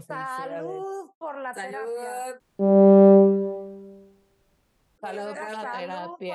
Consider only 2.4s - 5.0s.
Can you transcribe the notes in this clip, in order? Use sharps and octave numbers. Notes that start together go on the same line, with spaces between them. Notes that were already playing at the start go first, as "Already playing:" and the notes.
G3